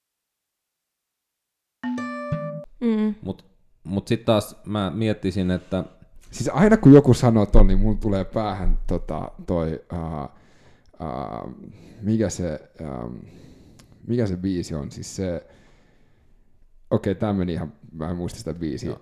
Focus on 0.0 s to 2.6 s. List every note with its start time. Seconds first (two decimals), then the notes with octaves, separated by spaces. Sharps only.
1.83 B3
1.98 D5
2.32 D#3 E3 G#3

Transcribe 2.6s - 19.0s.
Mm. Mutta mut sitten taas mä miettisin, että Siis aina kun joku sanoo ton, niin mulla tulee päähän tota, toi, uh, uh, mikä se, um, mikä se biisi on, siis se, okei, okay, tämä meni ihan, mä en muista sitä biisiä.